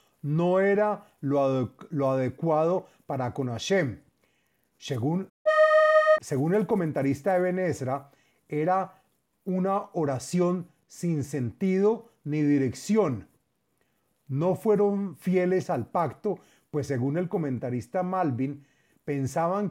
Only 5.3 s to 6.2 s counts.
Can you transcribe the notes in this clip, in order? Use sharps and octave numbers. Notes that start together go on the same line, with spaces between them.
D#5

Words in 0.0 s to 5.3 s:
no era lo, adecuado para con Hashem. Según,